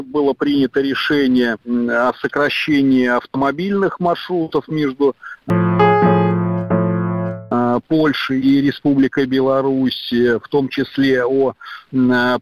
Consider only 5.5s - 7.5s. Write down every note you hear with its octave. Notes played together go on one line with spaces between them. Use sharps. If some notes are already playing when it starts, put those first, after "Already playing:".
Already playing: A2 F3
G#4
A2 F3
A2 F3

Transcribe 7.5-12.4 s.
Польши и Республикой Беларусь, в том числе о э,